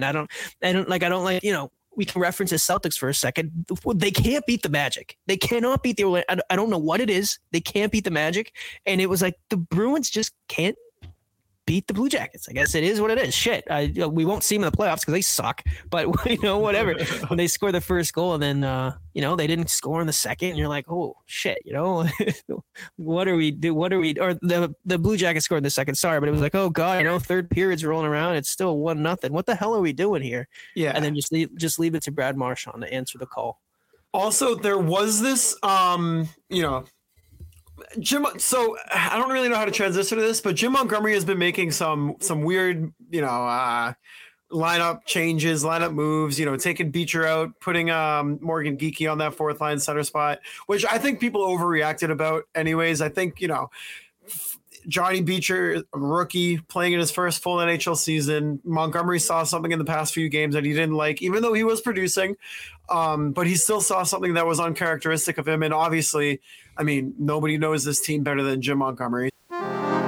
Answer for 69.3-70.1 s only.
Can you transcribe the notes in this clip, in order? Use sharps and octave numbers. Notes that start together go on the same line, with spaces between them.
F4
C3 F3 G#3 G4
C4
D4
D#4